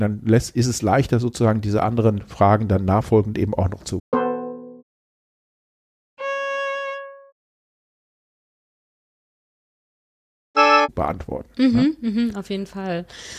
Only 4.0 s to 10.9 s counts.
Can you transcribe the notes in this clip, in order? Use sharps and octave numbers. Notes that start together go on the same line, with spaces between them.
B3 A4 B4 C5
C#5
D4 A4 G#5 E6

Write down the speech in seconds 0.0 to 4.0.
dann lässt, ist es leichter sozusagen diese anderen Fragen dann nachfolgend eben auch noch zu